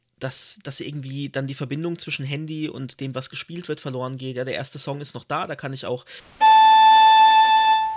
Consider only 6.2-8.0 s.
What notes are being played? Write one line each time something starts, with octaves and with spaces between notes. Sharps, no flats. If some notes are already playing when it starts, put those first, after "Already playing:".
A5